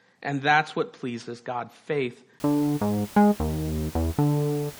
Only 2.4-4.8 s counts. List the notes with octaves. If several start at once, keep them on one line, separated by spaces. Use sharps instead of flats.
D3
G#2
G#3
D#2
E2
D3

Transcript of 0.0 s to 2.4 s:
and that's what pleases God. Faith